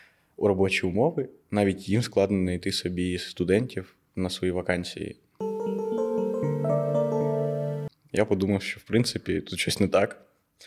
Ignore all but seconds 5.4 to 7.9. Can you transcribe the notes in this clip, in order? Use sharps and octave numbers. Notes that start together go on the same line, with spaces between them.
G3 A4
A#4
G3
A4
A#3
A4 C5
G3 A#4
C5
D3 A#4
E5
D3 A#4 D5
A#3 A#4 D5
A4
D3 A#4